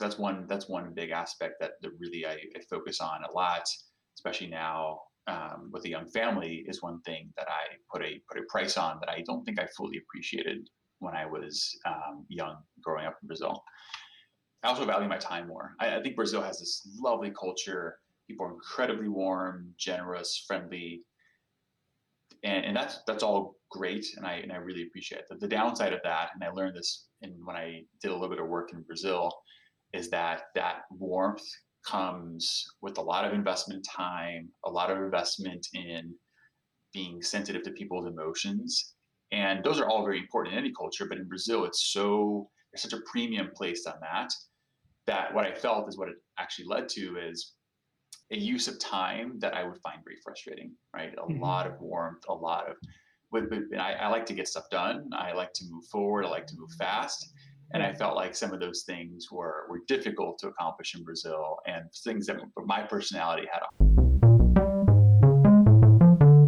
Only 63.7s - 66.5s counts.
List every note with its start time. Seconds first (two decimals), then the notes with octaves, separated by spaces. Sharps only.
63.80 G#1
63.98 C2
64.23 A#2
64.40 B1
64.56 G3
64.88 G#2
65.23 C#3
65.45 G#3
65.66 A2
65.82 A2
66.01 F3
66.21 D3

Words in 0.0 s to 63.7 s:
that's one that's one big aspect that, that really I, I focus on a lot, especially now um, with a young family, is one thing that I put a put a price on that I don't think I fully appreciated when I was um, young growing up in Brazil. I also value my time more. I, I think Brazil has this lovely culture. People are incredibly warm, generous, friendly, and, and that's that's all great, and I and I really appreciate it. The, downside of that, and I learned this in, when I did a little bit of work in Brazil, is that that warmth comes with a lot of investment time, a lot of investment in being sensitive to people's emotions, and those are all very important in any culture. But in Brazil, it's so there's such a premium placed on that that what I felt is what it actually led to is a use of time that I would find very frustrating, right? A mm-hmm. lot of warmth, a lot of, but, but I, I, like to get stuff done. I like to move forward. I like to move fast. And I felt like some of those things were, were difficult to accomplish in Brazil and things that my personality had a